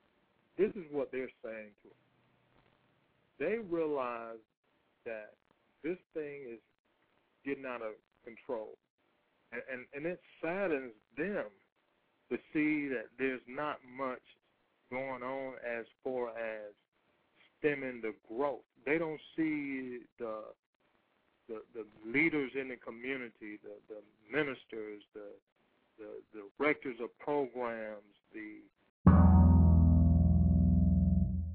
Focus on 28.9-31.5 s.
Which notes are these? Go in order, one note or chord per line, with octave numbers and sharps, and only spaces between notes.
B1 E2 F#3 G#3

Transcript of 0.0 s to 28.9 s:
this is what they're saying to us. They realize that this thing is getting out of control, and and, and it saddens them to see that there's not much going on as far as stemming the growth. They don't see the the, the leaders in the community, the, the ministers, the, the the directors of programs, the,